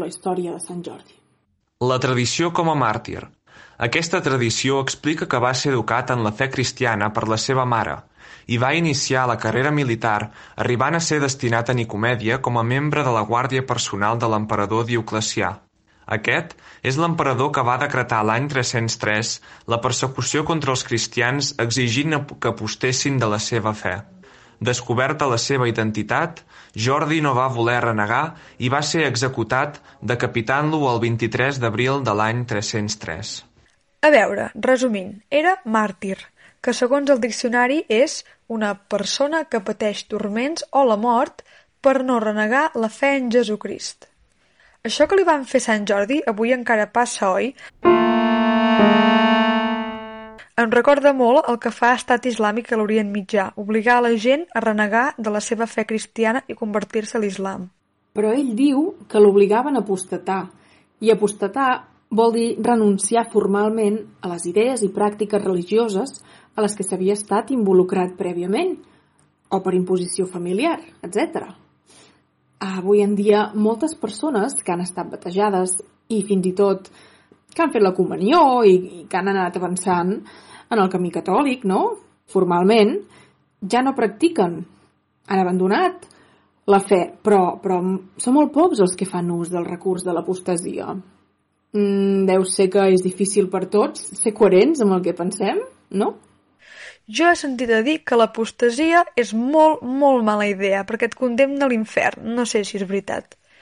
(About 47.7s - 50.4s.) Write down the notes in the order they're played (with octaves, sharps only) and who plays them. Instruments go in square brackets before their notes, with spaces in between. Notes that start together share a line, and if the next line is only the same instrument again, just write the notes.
[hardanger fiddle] A3 [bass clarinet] A#3 [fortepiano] F4
[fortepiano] G#3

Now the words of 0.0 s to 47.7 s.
la història de Sant Jordi? La tradició com a màrtir. Aquesta tradició explica que va ser educat en la fe cristiana per la seva mare i va iniciar la carrera militar arribant a ser destinat a Nicomèdia com a membre de la guàrdia personal de l'emperador Dioclecià. Aquest és l'emperador que va decretar l'any 303 la persecució contra els cristians exigint que apostessin de la seva fe. Descoberta la seva identitat, Jordi no va voler renegar i va ser executat decapitant-lo el 23 d'abril de l'any 303. A veure, resumint, era màrtir, que segons el diccionari és una persona que pateix turments o la mort per no renegar la fe en Jesucrist. Això que li van fer Sant Jordi avui encara passa, oi?